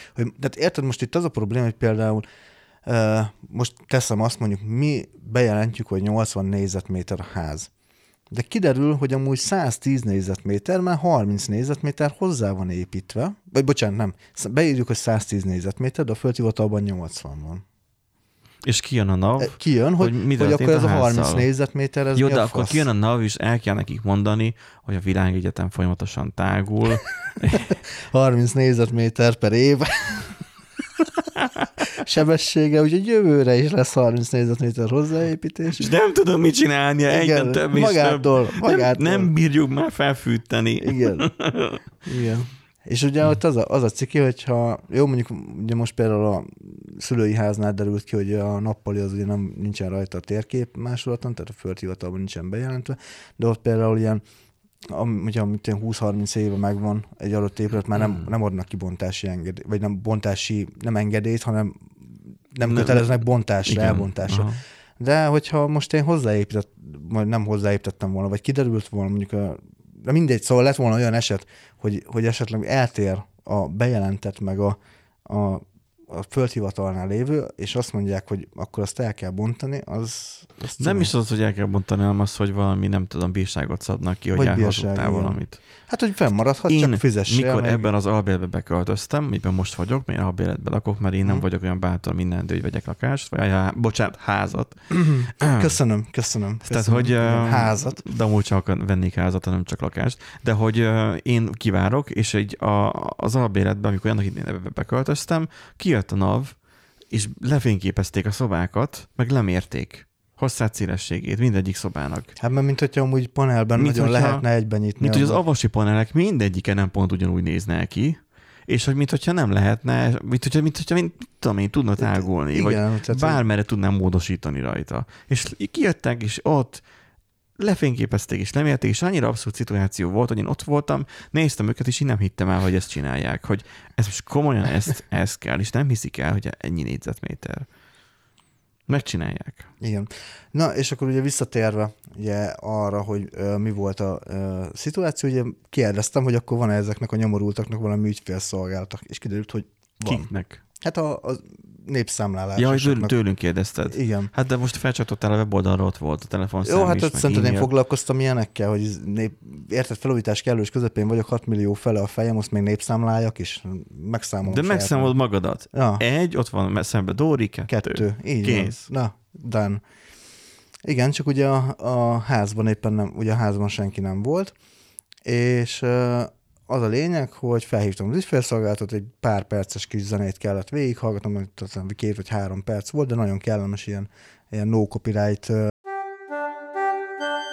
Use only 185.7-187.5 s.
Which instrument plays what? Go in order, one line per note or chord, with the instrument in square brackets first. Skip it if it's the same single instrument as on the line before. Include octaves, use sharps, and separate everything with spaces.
[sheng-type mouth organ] G4
D4
G4
D4 G6